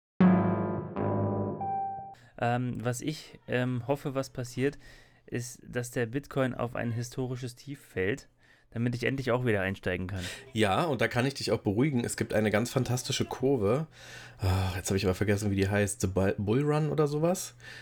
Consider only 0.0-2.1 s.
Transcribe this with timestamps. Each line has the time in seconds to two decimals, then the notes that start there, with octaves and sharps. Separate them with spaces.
0.20 G#1 F3 F#3 E4
0.96 G#1 G2
1.61 G5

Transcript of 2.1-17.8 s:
Ähm, was ich ähm, hoffe, was passiert, ist, dass der Bitcoin auf ein historisches Tief fällt, damit ich endlich auch wieder einsteigen kann. Ja, und da kann ich dich auch beruhigen. Es gibt eine ganz fantastische Kurve. Oh, jetzt habe ich aber vergessen, wie die heißt. The Bull Run oder sowas.